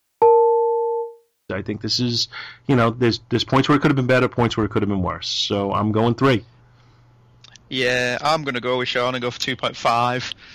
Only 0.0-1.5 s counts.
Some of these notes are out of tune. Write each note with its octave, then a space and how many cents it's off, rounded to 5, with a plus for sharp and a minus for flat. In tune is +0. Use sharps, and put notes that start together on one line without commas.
A#4 +0 A5 +0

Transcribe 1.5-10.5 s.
I think this is you know there's there's points where it could have been better, points where it could have been worse. So I'm going three. Yeah, I'm going to go with Sean and go for 2.5.